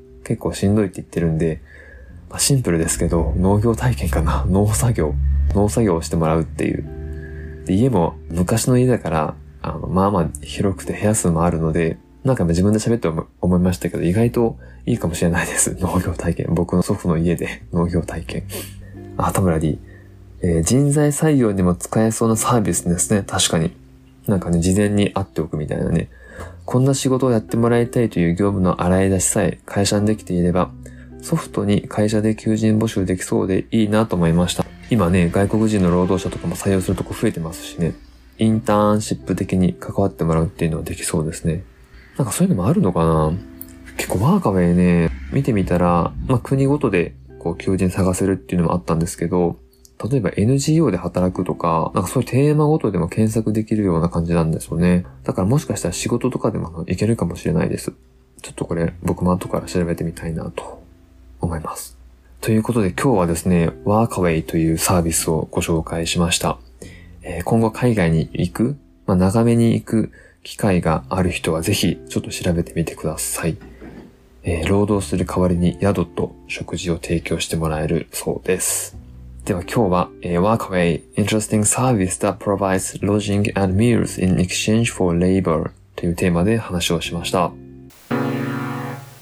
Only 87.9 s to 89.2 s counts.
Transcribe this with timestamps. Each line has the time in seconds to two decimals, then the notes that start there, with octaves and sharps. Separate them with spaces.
88.11 A#2 C#3 B3